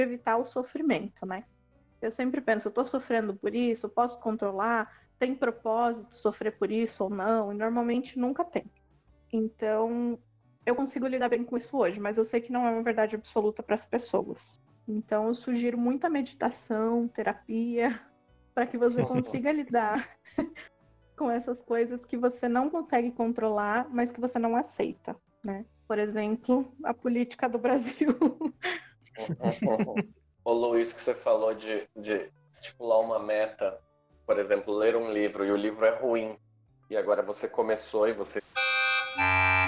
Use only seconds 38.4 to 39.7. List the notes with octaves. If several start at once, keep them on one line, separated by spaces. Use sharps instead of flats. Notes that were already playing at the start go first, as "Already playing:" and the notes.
C5 G5 C#6 D#6 F#6
F#2 G5 A5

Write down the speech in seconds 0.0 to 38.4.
evitar o sofrimento, né? Eu sempre penso, eu tô sofrendo por isso, posso controlar, tem propósito sofrer por isso ou não, e normalmente nunca tem. Então, eu consigo lidar bem com isso hoje, mas eu sei que não é uma verdade absoluta para as pessoas. Então, eu sugiro muita meditação, terapia, para que você consiga lidar com essas coisas que você não consegue controlar, mas que você não aceita, né? Por exemplo, a política do Brasil. Ô Luiz, que você falou de, de estipular uma meta por exemplo, ler um livro e o livro é ruim, e agora você começou e você